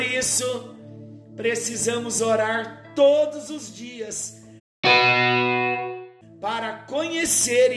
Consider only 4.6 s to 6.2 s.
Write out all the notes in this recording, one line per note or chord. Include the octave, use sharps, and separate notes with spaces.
F#4 B4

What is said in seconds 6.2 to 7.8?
para conhecer